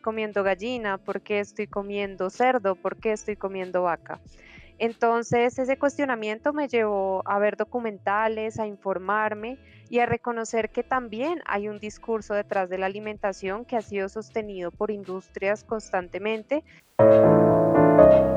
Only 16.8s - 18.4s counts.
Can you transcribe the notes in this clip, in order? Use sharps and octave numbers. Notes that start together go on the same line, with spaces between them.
A2 C#5 D#5
E3 A3 D4 F4
A2
E3 A3 D4 F4
C2 C#5 D#5